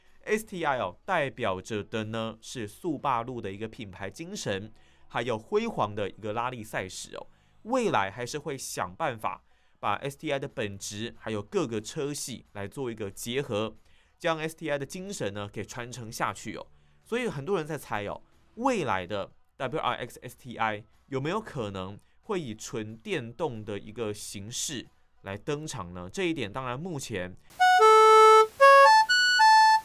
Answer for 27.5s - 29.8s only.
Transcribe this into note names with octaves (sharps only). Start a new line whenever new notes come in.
F#5
A4
C#5
A5
F#6
A5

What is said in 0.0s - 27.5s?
，STI 代表着的呢是速霸陆的一个品牌精神，还有辉煌的一个拉力赛事哦。未来还是会想办法。把 STI 的本质还有各个车系来做一个结合，将 STI 的精神呢给传承下去哦。所以很多人在猜哦，未来的 WRX STI 有没有可能会以纯电动的一个形式 来登场呢？这一点当然目前